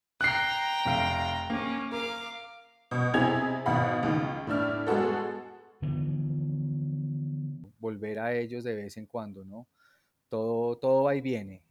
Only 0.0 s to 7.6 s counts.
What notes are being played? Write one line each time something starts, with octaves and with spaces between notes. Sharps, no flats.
G5 A#5 F#6 C7
F1 F5 D7
A#3 C#4
A#4 F5 D6
B2
C3 E4 G#4 D#5 G#6 F7
G#1 B2 F5 F#5 B5
C#2 D#3
A2 D4 E4 F6
G#3 B3 F#4 A4
D3 E3 F3 B3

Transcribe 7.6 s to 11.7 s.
volver a ellos de vez en cuando, ¿no? Todo, todo va y viene.